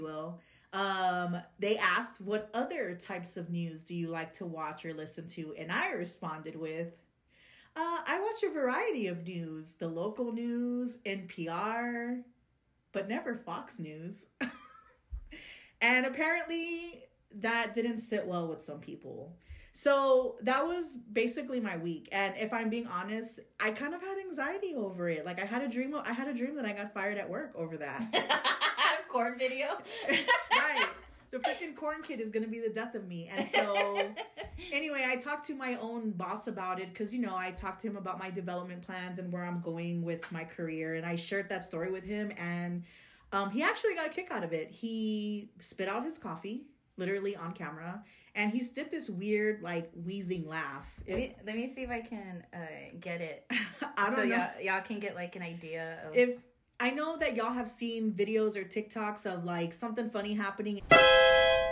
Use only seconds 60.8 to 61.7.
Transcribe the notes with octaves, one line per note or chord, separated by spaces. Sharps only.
C5 E5 G#5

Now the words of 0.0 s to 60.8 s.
will. Um, they asked what other types of news do you like to watch or listen to, and I responded with, uh, I watch a variety of news, the local news, NPR, but never Fox News. and apparently that didn't sit well with some people. So that was basically my week. And if I'm being honest, I kind of had anxiety over it. Like I had a dream I had a dream that I got fired at work over that. corn video. right. The freaking corn kid is gonna be the death of me. And so anyway, I talked to my own boss about it because you know I talked to him about my development plans and where I'm going with my career, and I shared that story with him, and um, he actually got a kick out of it. He spit out his coffee, literally on camera, and he did this weird like wheezing laugh. Let me, let me see if I can uh, get it. I don't so know y'all, y'all can get like an idea of if I know that y'all have seen videos or TikToks of like something funny happening